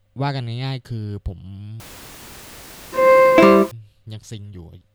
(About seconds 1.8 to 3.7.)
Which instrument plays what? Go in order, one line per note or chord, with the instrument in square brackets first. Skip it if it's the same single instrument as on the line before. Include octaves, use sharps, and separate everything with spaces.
[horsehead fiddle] C5
[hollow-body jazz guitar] G3 E4